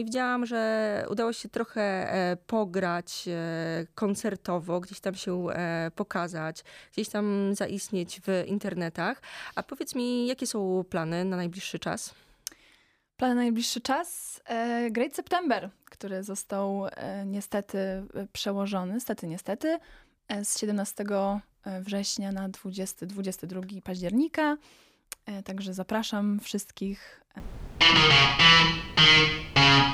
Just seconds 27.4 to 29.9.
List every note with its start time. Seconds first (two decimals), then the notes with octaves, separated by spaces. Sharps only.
27.81 E3
27.96 D#3
28.11 C#3
28.40 E3
28.98 D#3
29.57 C#3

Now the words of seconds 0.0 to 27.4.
widziałam, że udało się trochę pograć koncertowo, gdzieś tam się pokazać, gdzieś tam zaistnieć w internetach. A powiedz mi, jakie są plany na najbliższy czas? Plan na najbliższy czas? E, Great September, który został e, niestety e, przełożony, niestety, niestety, z 17 września na 20, 22 października. Także zapraszam wszystkich